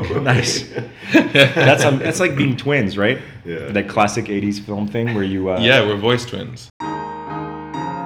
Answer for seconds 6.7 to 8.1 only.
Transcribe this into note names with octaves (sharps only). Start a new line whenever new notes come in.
D#2 D#3 G#3 D#4 A#5
D#2 D#3 G#3 D#4
D#2 C#3 F3 A#5